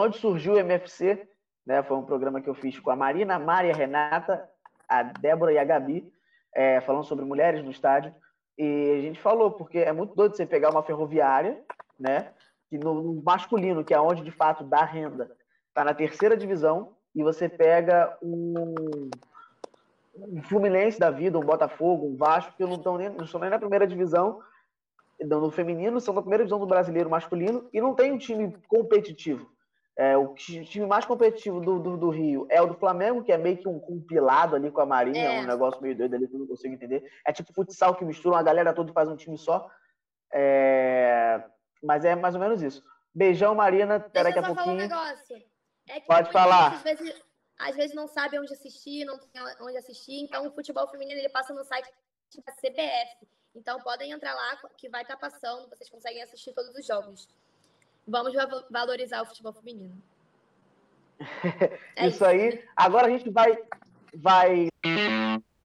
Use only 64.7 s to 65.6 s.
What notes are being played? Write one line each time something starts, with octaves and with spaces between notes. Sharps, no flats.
E3
G#3
A2